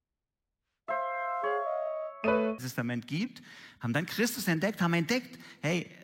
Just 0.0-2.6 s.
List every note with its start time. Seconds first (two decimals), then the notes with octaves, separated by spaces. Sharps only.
0.88 C5 E5 F5
1.43 G#4 C#5
1.66 D#5
2.24 A3 B4 C#5 D#5 D#7